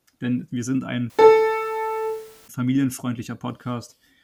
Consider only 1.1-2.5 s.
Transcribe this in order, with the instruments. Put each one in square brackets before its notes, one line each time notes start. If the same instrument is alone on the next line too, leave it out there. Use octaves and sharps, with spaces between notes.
[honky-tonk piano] A4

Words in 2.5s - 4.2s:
familienfreundlicher Podcast